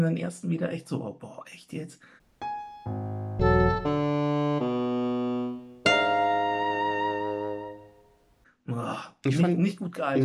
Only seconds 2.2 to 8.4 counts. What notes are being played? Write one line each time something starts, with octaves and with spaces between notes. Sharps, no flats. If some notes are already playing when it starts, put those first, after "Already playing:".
G#5
G#1
E1 F#3 A4
D3
B2
G#2 F5 A#5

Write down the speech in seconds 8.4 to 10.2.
Boah, Ich nicht, fand- nicht gut gealtert.